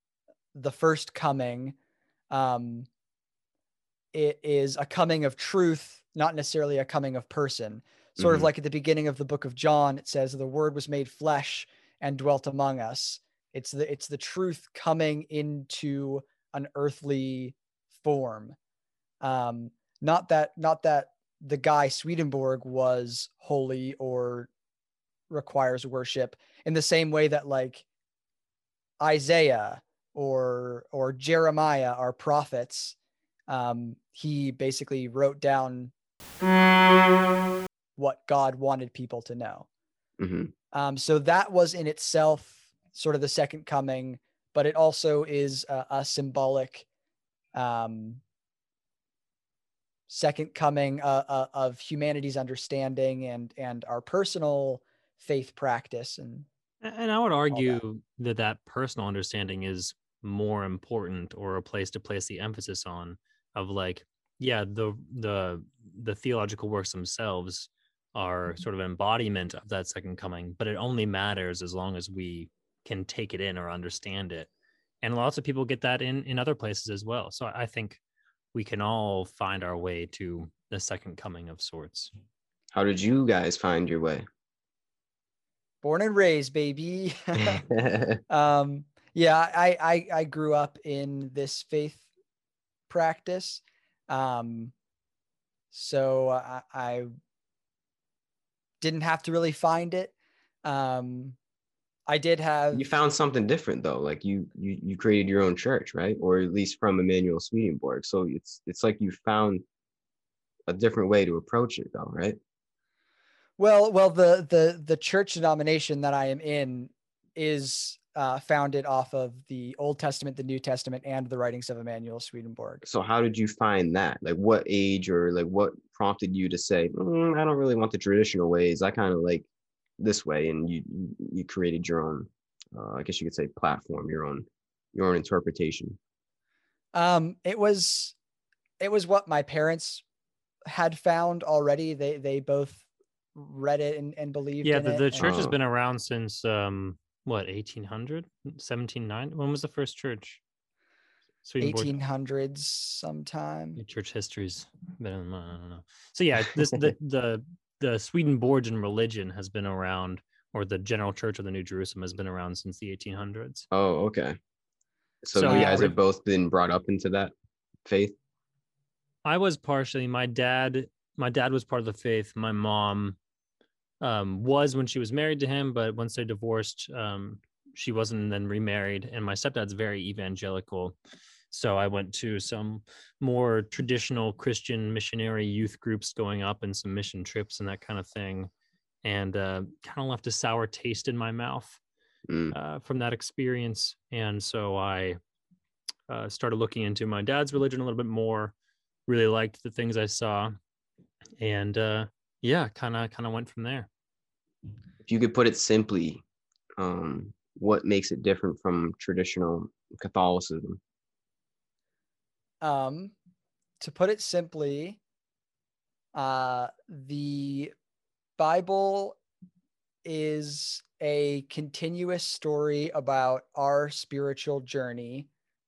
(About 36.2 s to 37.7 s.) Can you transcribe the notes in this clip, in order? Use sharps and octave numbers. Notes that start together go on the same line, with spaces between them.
F#3